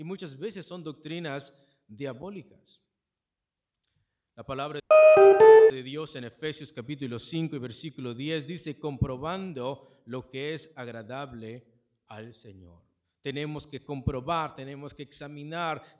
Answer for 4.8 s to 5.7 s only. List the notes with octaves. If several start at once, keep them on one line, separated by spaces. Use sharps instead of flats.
D#5
G4
A4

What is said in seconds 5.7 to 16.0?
de Dios en Efesios capítulo 5 y versículo 10 dice, comprobando lo que es agradable al Señor. Tenemos que comprobar, tenemos que examinar,